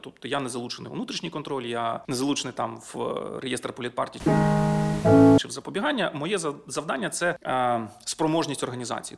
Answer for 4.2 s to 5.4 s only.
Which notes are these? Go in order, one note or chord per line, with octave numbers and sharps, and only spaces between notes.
D#3 G#3 D#4
A2 E3 A3 C#4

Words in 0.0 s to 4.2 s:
Тобто я не залучений у внутрішній контроль, я не залучений там в е, реєстр політпартії